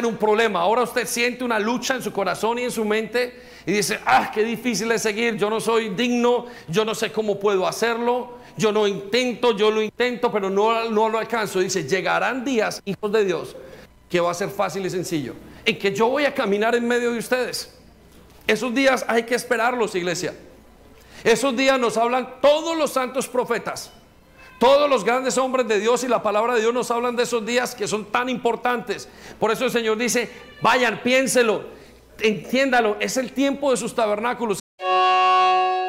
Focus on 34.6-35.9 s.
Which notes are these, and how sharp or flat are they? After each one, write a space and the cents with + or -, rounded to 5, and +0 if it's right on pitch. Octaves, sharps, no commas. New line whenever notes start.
F#4 +0 C#5 +0